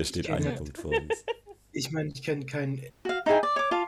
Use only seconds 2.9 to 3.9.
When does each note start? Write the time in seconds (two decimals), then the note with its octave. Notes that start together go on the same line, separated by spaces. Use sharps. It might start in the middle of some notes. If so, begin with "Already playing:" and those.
3.05 F#4 F5
3.26 D#4 E4 G#4 G5
3.43 D5
3.56 C#5 D6
3.71 F4 F5 A5